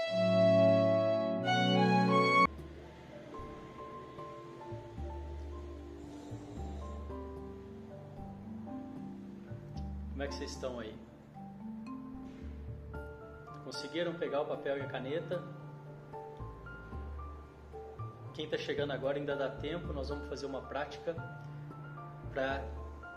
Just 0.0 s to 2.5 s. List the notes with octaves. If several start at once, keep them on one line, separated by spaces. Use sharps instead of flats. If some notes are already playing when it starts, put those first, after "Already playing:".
Already playing: E5
A2 F#3 C#4
B2 F#3 A3 C#4 F#5
G#5
C#6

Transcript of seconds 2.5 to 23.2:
Vocês estão aí? Conseguiram pegar o papel e a caneta? Quem está chegando agora ainda dá tempo, nós vamos fazer uma prática para